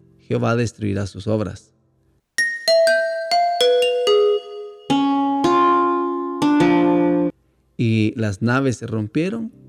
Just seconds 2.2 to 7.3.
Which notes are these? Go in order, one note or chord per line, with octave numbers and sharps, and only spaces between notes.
A#6
E5
G6
F5
B4
F7
G#4
C#4
F4
D4
F3